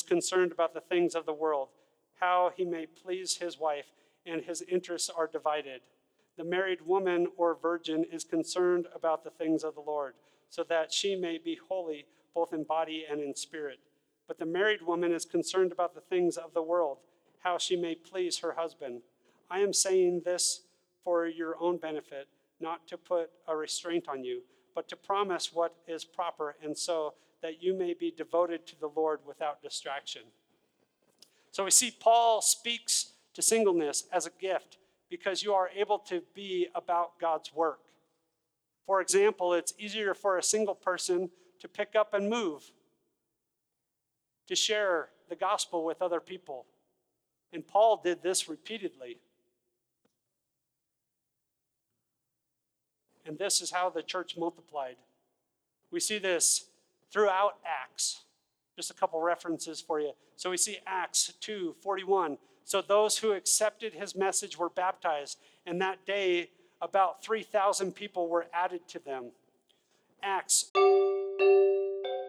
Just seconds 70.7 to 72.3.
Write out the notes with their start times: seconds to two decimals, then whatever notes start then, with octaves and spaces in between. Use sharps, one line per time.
70.75 G4 D5 F#5 D6
71.39 G4 D5 F#5
72.04 C5 F#5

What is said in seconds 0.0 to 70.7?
concerned about the things of the world, how he may please his wife, and his interests are divided. The married woman or virgin is concerned about the things of the Lord, so that she may be holy both in body and in spirit. But the married woman is concerned about the things of the world, how she may please her husband. I am saying this for your own benefit, not to put a restraint on you, but to promise what is proper, and so that you may be devoted to the Lord without distraction. So we see Paul speaks to singleness as a gift because you are able to be about God's work. For example, it's easier for a single person to pick up and move, to share the gospel with other people. And Paul did this repeatedly. And this is how the church multiplied. We see this throughout Acts. Just a couple references for you. So we see Acts 2 41. So those who accepted his message were baptized, and that day about 3,000 people were added to them. Acts